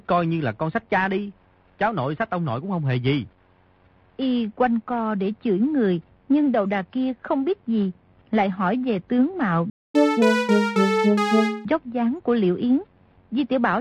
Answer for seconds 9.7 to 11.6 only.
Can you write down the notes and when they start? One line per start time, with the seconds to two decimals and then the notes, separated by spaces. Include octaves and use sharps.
9.94 D4 A4
10.17 A#3
10.22 A3 B4
10.48 G#3 A#4
10.76 G3 A4
11.04 G#3
11.17 G#4
11.31 A3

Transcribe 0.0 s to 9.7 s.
coi như là con sách cha đi. Cháu nội sách ông nội cũng không hề gì. Y quanh co để chửi người, nhưng đầu đà kia không biết gì, lại hỏi về tướng mạo